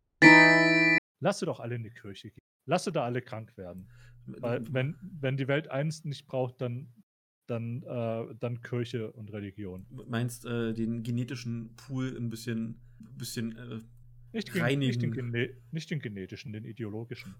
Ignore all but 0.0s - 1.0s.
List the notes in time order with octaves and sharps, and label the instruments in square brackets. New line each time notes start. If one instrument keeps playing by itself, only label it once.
[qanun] E3 D#4 E4 [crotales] A6 B6 D7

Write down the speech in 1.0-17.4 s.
lasse doch alle in die Kirche gehen. Lasse da alle krank werden. Weil wenn, wenn die Welt eins nicht braucht, dann, dann, äh, dann Kirche und Religion. meinst äh, den genetischen Pool ein bisschen, bisschen äh, Nicht Reinigen. nicht, den nicht den genetischen, den ideologischen.